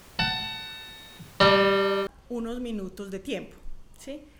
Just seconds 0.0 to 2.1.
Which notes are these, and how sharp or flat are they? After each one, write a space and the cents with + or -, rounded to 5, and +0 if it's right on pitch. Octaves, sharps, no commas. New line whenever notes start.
F#5 +20 A5 +10
G3 +0 D4 +45